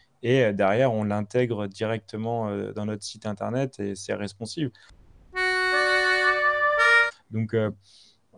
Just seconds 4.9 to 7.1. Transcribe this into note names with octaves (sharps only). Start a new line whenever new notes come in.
F#4
D5
A#4